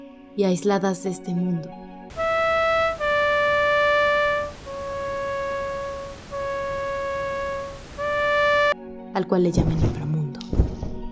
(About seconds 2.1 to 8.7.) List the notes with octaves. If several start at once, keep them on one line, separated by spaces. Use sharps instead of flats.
E5
D5
C#5
C#5
D5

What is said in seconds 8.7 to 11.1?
al cual le llaman inframundo.